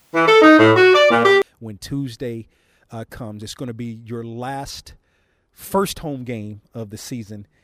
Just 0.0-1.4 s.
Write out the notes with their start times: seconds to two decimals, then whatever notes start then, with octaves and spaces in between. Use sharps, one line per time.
0.14 E3
0.27 A4
0.42 D#4
0.58 A2
0.76 F#4
0.94 D5
1.10 A#2
1.24 G4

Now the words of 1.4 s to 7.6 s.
when Tuesday uh, comes, it's going to be your last first home game of the season,